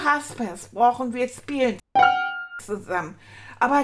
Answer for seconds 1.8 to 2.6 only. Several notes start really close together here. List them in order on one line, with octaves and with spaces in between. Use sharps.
G5 F#5 F6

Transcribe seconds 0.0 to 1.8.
hast versprochen, wir spielen